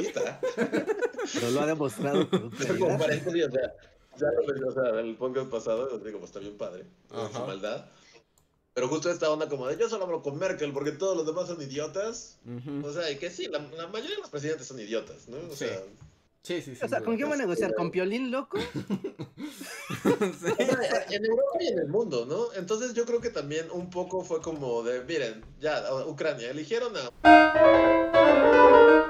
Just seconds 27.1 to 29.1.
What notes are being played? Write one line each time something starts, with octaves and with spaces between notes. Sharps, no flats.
D#4 F5
E4 D#5
C#5
C5
C5
E4 C#5
D4
C5
C#4
D4 A#4
B4
B4
C#4
D4 A#4
D#4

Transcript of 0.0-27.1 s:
Está. Pero lo ha demostrado. como paréntesis, o sea, ya lo o sea, el podcast pasado, digo, pues está bien padre, con su maldad. Pero justo esta onda como de yo solo hablo con Merkel porque todos los demás son idiotas. O sea, y que sí, la, mayoría de los presidentes son idiotas, ¿no? O sea. Sí, sí, sí. O sea, ¿con quién va a negociar? ¿Con Piolín loco? en Europa y en el mundo, ¿no? Entonces yo creo que también un poco fue como de, miren, ya, Ucrania, eligieron a